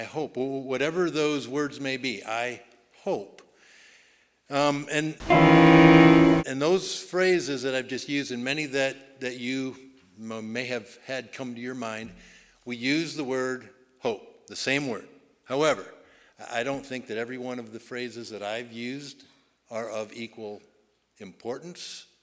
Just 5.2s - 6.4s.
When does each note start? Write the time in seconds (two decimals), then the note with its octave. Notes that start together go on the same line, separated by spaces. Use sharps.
5.30 D#3 E3 C#4 E4 F4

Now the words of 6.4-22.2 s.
and those phrases that I've just used, and many that, that you may have had come to your mind, we use the word hope, the same word. However, I don't think that every one of the phrases that I've used are of equal importance